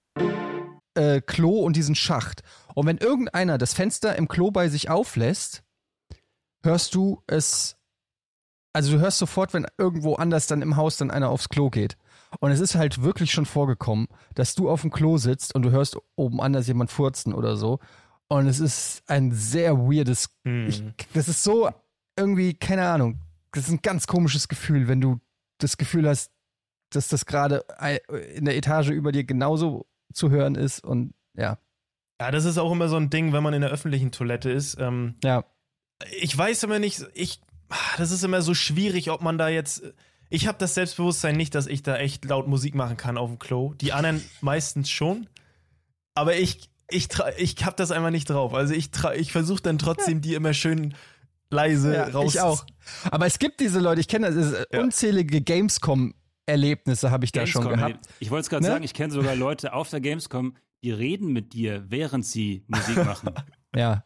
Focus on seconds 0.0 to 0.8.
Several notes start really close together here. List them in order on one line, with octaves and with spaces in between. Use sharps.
D3 F3 G#3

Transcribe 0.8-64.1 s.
äh, Klo und diesen Schacht. Und wenn irgendeiner das Fenster im Klo bei sich auflässt, hörst du es, also du hörst sofort, wenn irgendwo anders dann im Haus dann einer aufs Klo geht. Und es ist halt wirklich schon vorgekommen, dass du auf dem Klo sitzt und du hörst oben an, dass jemand furzen oder so. Und es ist ein sehr weirdes, Mhm. ich, das ist so irgendwie, keine Ahnung, das ist ein ganz komisches Gefühl, wenn du das Gefühl hast, dass das gerade in der Etage über dir genauso zu hören ist und ja, Ja, das ist auch immer so ein Ding, wenn man in der öffentlichen Toilette ist. Ähm, ja, ich weiß immer nicht, ich, das ist immer so schwierig, ob man da jetzt, ich habe das Selbstbewusstsein nicht, dass ich da echt laut Musik machen kann auf dem Klo. Die anderen meistens schon. Aber ich, ich, ich hab das einfach nicht drauf. Also ich, ich versuche dann trotzdem die immer schön leise ja raus. ich auch. Aber es gibt diese Leute, ich kenne das, es ist Ja. unzählige Gamescom-Erlebnisse habe ich da schon Gamescom, gehabt. Ich wollte es gerade Ne? sagen, ich kenne sogar Leute auf der Gamescom, die reden mit dir, während sie Musik machen. Ja.